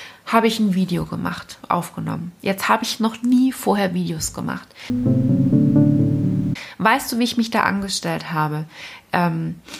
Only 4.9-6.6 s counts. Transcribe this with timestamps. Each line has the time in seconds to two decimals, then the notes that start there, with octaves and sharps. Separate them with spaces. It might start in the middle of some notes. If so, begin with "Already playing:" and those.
Already playing: A2 B3
5.06 A2 C3 C4
5.29 C#3 F#3 C#4
5.53 D3 A3 D4
5.76 A2 D3 D4
5.99 A2
6.23 F#3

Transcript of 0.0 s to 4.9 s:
habe ich ein Video gemacht, aufgenommen. Jetzt habe ich noch nie vorher Videos gemacht.